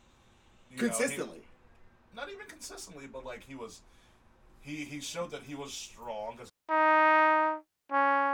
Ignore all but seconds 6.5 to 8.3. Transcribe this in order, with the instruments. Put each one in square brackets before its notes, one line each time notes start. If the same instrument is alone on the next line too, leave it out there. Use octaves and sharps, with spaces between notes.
[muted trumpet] D#4
C#4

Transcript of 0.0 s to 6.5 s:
he- Consistently. not even consistently, but like he was, he he showed that he was strong because